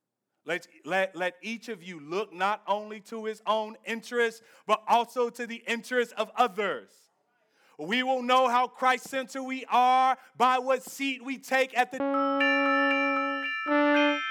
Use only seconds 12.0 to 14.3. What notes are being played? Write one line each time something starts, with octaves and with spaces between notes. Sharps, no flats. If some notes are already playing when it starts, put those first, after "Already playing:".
Already playing: C#4
E6
A6 D7 F7
E6
A6 D7 F7
E6
A6 D7 F7
D4 E6
G6 C7 D#7 G7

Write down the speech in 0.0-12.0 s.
Let, let, let each of you look not only to his own interests, but also to the interests of others. We will know how Christ centered we are by what seat we take at the